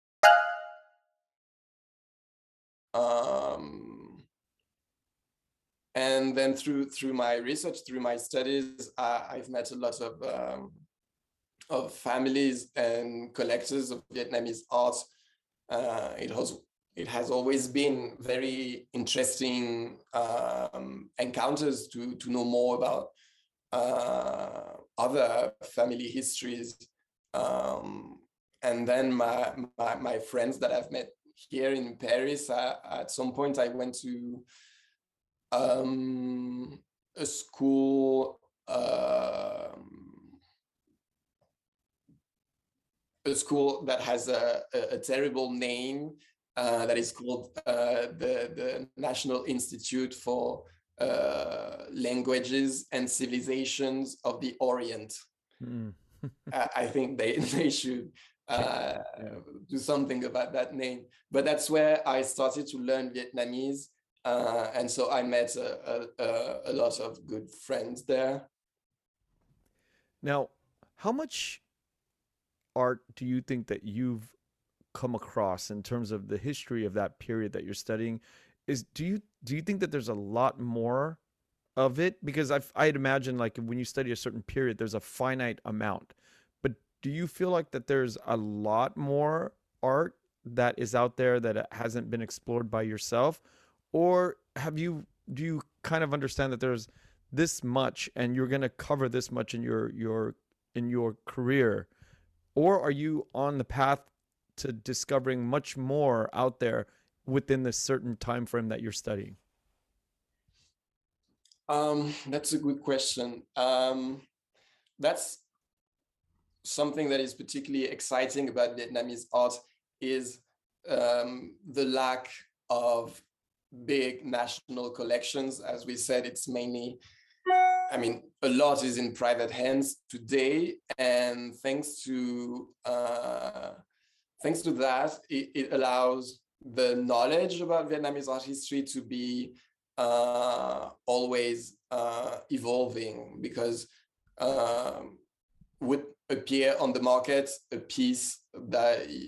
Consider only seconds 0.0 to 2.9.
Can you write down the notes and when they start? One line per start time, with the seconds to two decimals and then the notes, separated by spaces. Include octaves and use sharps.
0.23 D#5 F5 G#5 F6 F#6